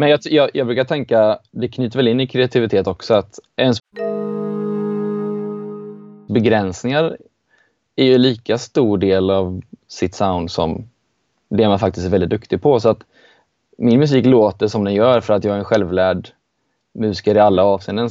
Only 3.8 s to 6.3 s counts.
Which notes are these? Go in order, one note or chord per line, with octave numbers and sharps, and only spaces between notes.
D#3 G#3 G#4 A#4 E5